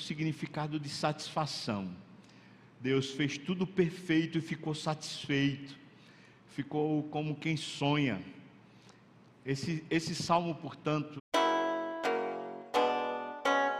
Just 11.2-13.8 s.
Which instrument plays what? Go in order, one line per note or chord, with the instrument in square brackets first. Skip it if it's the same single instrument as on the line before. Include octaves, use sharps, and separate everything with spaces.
[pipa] C#3 F#3 A#3 E4
C#3 F#3 A#3
B2 G#3 B3 D4
B2 G#3 B3 C#4